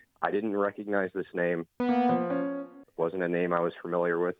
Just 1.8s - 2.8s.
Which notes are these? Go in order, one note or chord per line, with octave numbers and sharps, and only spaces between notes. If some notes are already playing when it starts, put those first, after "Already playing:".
Already playing: B3
A#3
F3
C#4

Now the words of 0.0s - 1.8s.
I didn't recognize this name.